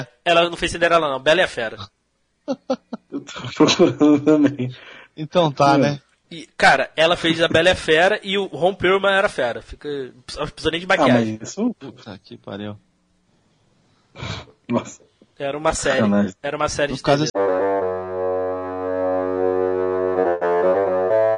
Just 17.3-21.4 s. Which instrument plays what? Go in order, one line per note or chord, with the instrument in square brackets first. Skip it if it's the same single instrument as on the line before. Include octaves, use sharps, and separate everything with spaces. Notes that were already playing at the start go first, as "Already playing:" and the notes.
[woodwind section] G2
F#2
G2
F#2
F#2
F2
F2
F#2
G2
F#2
A2